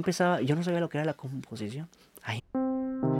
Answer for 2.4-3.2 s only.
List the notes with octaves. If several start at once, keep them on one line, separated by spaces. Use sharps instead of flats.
C4
C3 D#3